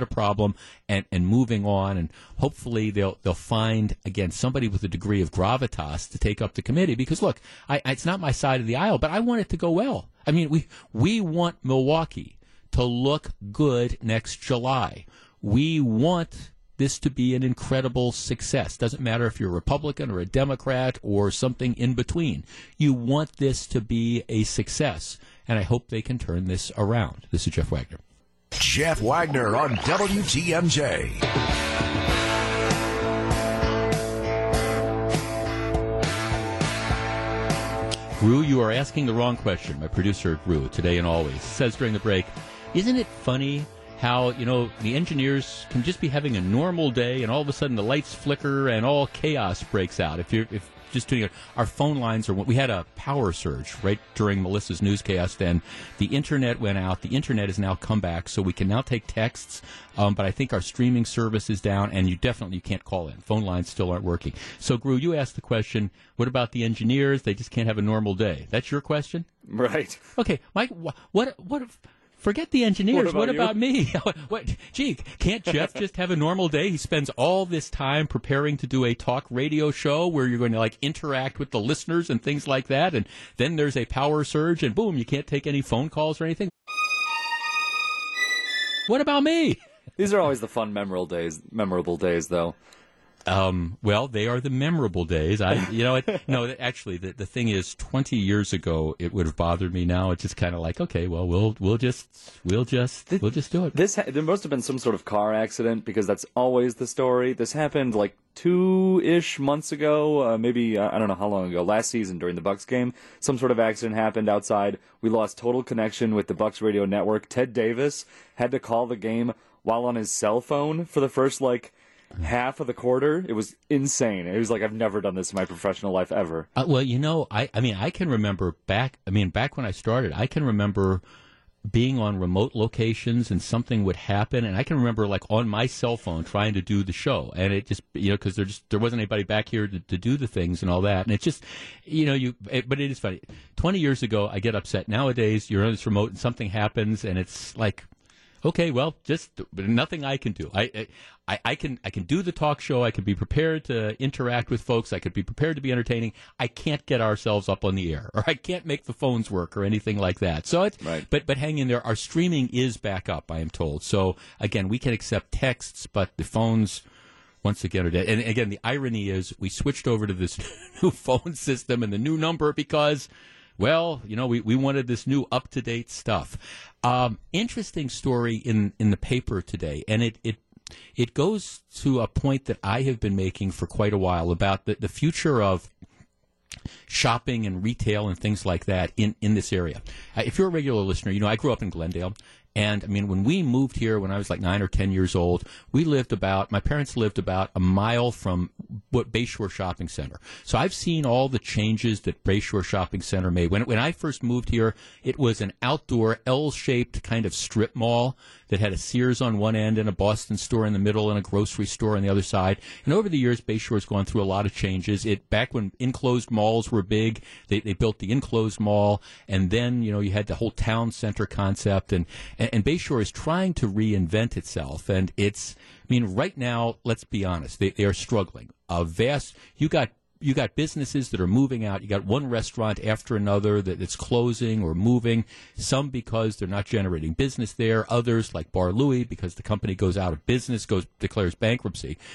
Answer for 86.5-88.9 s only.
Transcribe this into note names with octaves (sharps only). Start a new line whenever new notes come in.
D#6
A#5
D#6
B6
A6